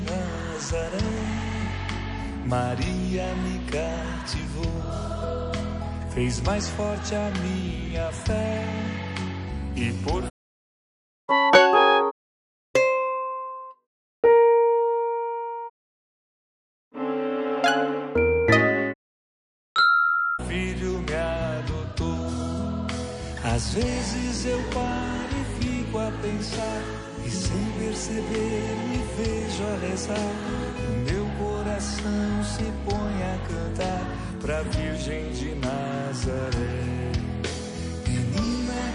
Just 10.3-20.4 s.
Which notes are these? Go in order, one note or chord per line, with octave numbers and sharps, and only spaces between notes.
C#4 A5 B5
F#4 C#5 F#6
G#4 A#4 G5 G#5
C5
A#4
D3 C4 C#4
F5 G#5 F#6
E2 A#4 D7
A2 G#3 C#4 F#4 D#5 A6 B6
E6 F6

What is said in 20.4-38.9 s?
filho me adotou. Às vezes eu paro e fico a pensar e sem perceber me vejo a rezar. Meu coração se põe a cantar pra Virgem de Nazaré. Menina